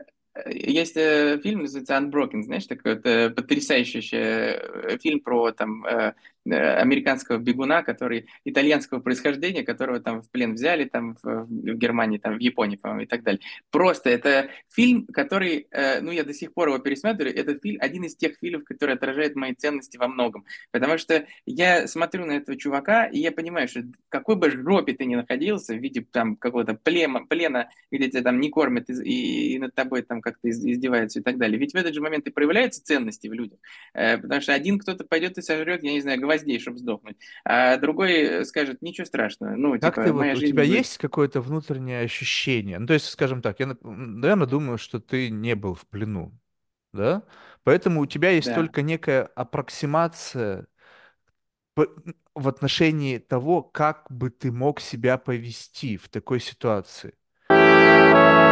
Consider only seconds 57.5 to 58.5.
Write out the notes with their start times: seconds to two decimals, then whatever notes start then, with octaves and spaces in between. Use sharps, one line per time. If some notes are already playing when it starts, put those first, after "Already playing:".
Already playing: F#2 E3 A3 C#4 E4 G4
58.13 C#5 E5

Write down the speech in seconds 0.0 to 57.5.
Есть э, фильм, называется Unbroken, знаешь, такой вот, э, потрясающий э, фильм про там Э, американского бегуна, который итальянского происхождения, которого там в плен взяли там в, в Германии, там в Японии, по-моему, и так далее. Просто это фильм, который, э, ну, я до сих пор его пересматриваю, это фильм, один из тех фильмов, который отражает мои ценности во многом. Потому что я смотрю на этого чувака, и я понимаю, что какой бы жопе ты ни находился в виде там какого-то плена, плена где тебя там не кормят и, и над тобой там как-то издеваются и так далее. Ведь в этот же момент и проявляются ценности в людях. Э, потому что один кто-то пойдет и сожрет, я не знаю, гвоздей, чтобы сдохнуть. А другой скажет, ничего страшного. Ну, как типа, ты, вот, у тебя будет... есть какое-то внутреннее ощущение? Ну, то есть, скажем так, я, наверное, думаю, что ты не был в плену, да? Поэтому у тебя есть да. только некая аппроксимация в отношении того, как бы ты мог себя повести в такой ситуации